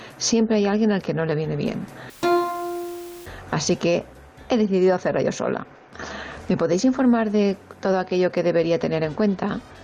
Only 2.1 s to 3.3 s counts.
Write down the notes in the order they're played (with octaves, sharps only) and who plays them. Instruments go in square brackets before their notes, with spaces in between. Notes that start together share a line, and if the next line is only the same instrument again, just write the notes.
[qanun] F4